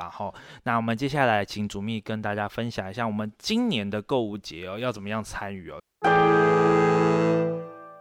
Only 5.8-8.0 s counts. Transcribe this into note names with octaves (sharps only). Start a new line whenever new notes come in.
A2 E3 G#4 D5 G5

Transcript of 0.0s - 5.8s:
然后，那我们接下来请主秘跟大家分享一下，我们今年的购物节哦，要怎么样参与哦？